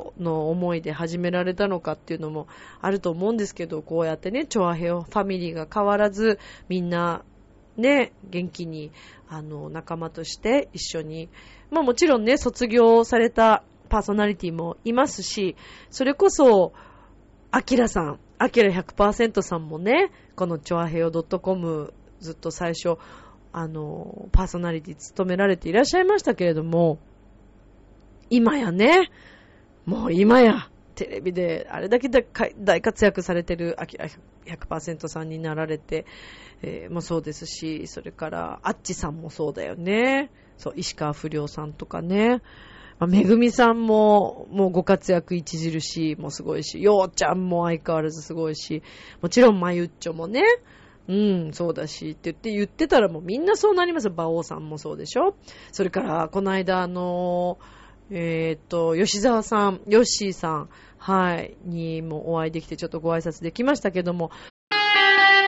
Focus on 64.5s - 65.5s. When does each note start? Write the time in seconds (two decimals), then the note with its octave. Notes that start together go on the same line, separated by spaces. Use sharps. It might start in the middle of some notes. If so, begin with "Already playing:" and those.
64.72 G#4
64.95 G4
65.18 G4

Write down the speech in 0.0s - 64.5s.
の思いで始められたのかっていうのもあると思うんですけど、こうやってね、チョアヘオファミリーが変わらず、みんな、ね、元気に、あの、仲間として一緒に、まあもちろんね、卒業されたパーソナリティもいますし、それこそ、アキラさん、アキラ100%さんもね、このチョアヘヨ .com ずっと最初、あの、パーソナリティ務められていらっしゃいましたけれども、今やね、もう今や、テレビであれだけ大活躍されてる、あきら 100%さんになられて、えー、もそうですし、それから、あっちさんもそうだよね。そう、石川不良さんとかね。まあ、めぐみさんも、もうご活躍著しい、もうすごいし、ようちゃんも相変わらずすごいし、もちろんまゆっちょもね、うん、そうだし、って言って言ってたらもうみんなそうなりますよ。馬王さんもそうでしょ。それから、この間、あのえー、っと、吉沢さん、ヨッシーさん、はい、にもお会いできてちょっとご挨拶できましたけども、